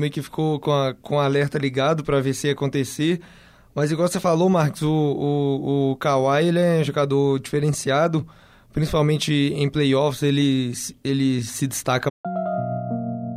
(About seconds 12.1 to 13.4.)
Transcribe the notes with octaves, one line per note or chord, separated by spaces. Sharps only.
F#3 F5
E5
D#5 F5
B2
A#3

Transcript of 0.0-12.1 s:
meio que ficou com, a, com alerta ligado para ver se ia acontecer. Mas igual você falou, Marcos, o, o, o Kawhi ele é um jogador diferenciado, principalmente em playoffs ele, ele se destaca